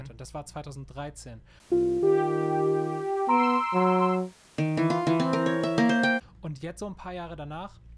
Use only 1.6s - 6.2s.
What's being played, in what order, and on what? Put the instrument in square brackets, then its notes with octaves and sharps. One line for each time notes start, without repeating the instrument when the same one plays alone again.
[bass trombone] C2 [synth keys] F4
[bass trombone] D#3 [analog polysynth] G4
[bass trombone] B3 [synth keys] A#5 D7 [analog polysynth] C6 E6
[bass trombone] F#3
[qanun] D#3
E3
F4
E3
C4
A#4
C#5
E5
A#3
C5
G5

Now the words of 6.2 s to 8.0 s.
Und jetzt so ein paar Jahre danach